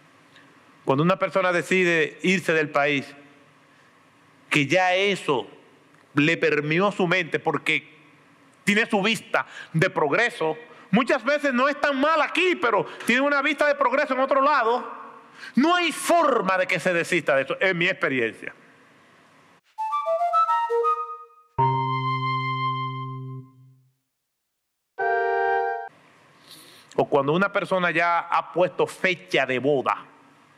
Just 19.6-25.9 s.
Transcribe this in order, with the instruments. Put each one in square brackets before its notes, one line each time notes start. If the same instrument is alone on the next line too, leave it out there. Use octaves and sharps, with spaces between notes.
[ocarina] A5
D6
E5
F5
E6
A#5
A#4
D#6
[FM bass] C3 [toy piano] A#5 [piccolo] C6
[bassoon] G4 [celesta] A4 F5 [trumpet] A#4 [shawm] G5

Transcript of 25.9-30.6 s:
O cuando una persona ya ha puesto fecha de boda,